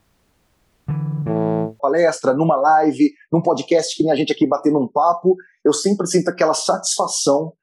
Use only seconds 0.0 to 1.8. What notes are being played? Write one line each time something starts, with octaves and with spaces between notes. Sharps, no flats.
D3 E3
A2 E3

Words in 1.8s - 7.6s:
palestra, numa live, num podcast que nem a gente aqui batendo um papo, eu sempre sinto aquela satisfação